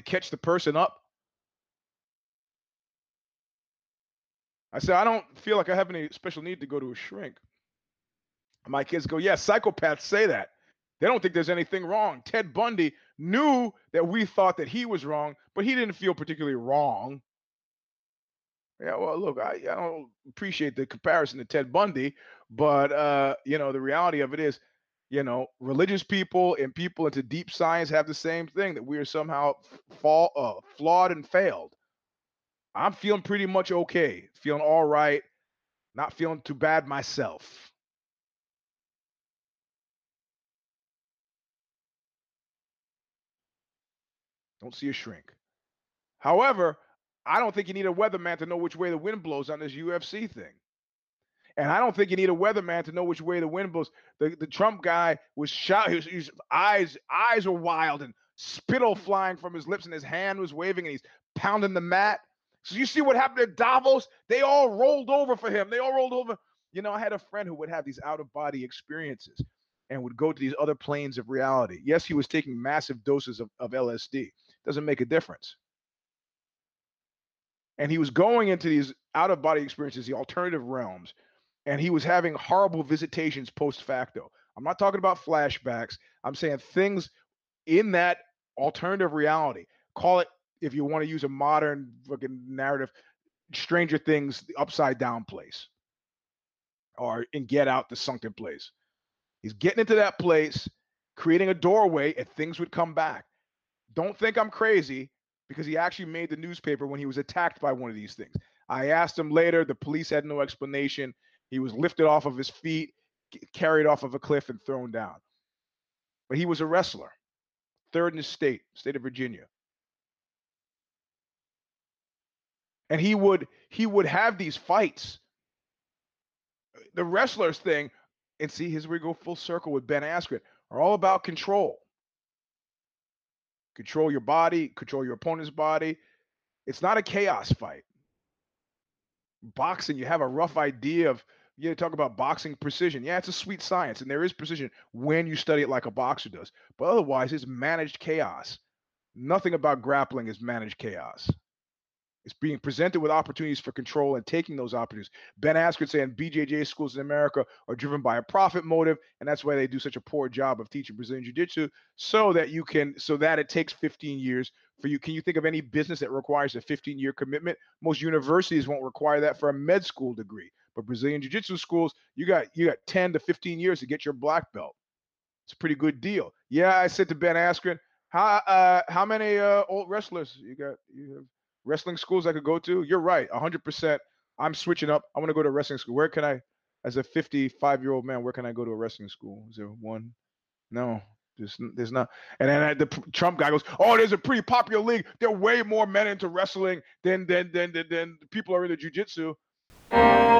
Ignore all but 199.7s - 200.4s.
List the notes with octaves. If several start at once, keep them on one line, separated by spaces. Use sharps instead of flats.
D2 C3 G3 A#3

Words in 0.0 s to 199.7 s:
catch the person up? I said, I don't feel like I have any special need to go to a shrink. My kids go, Yeah, psychopaths say that. They don't think there's anything wrong. Ted Bundy knew that we thought that he was wrong, but he didn't feel particularly wrong. Yeah, well, look, I, I don't appreciate the comparison to Ted Bundy, but uh, you know, the reality of it is you know, religious people and people into deep science have the same thing that we are somehow fall uh, flawed and failed. I'm feeling pretty much okay, feeling all right, not feeling too bad myself. Don't see a shrink. However, I don't think you need a weatherman to know which way the wind blows on this UFC thing. And I don't think you need a weatherman to know which way the wind blows. The, the Trump guy was shot. His, his eyes eyes were wild and spittle flying from his lips, and his hand was waving, and he's pounding the mat. So you see what happened at Davos? They all rolled over for him. They all rolled over. You know, I had a friend who would have these out of body experiences and would go to these other planes of reality. Yes, he was taking massive doses of, of LSD. Doesn't make a difference. And he was going into these out of body experiences, the alternative realms, and he was having horrible visitations post facto. I'm not talking about flashbacks. I'm saying things in that alternative reality. Call it, if you want to use a modern fucking narrative, Stranger Things, the upside down place, or in Get Out, the sunken place. He's getting into that place, creating a doorway, and things would come back. Don't think I'm crazy because he actually made the newspaper when he was attacked by one of these things. I asked him later. The police had no explanation. He was lifted off of his feet, carried off of a cliff, and thrown down. But he was a wrestler, third in his state, state of Virginia. And he would he would have these fights. The wrestlers thing, and see, here's where we go full circle with Ben Askren, are all about control. Control your body, control your opponent's body. It's not a chaos fight boxing, you have a rough idea of you talk about boxing precision. Yeah, it's a sweet science, and there is precision when you study it like a boxer does. But otherwise, it's managed chaos. Nothing about grappling is managed chaos. It's being presented with opportunities for control and taking those opportunities. Ben Askren saying BJJ schools in America are driven by a profit motive, and that's why they do such a poor job of teaching Brazilian Jiu-Jitsu, so that you can, so that it takes 15 years for you. Can you think of any business that requires a 15-year commitment? Most universities won't require that for a med school degree, but Brazilian Jiu-Jitsu schools, you got you got 10 to 15 years to get your black belt. It's a pretty good deal. Yeah, I said to Ben Askren, how uh, how many uh, old wrestlers you got? You have wrestling schools I could go to? You're right, 100%. I'm switching up. I want to go to a wrestling school. Where can I, as a 55 year old man, where can I go to a wrestling school? Is there one? No, there's, there's not. And then the Trump guy goes, "Oh, there's a pretty popular league. There are way more men into wrestling than than than than, than people are into jujitsu."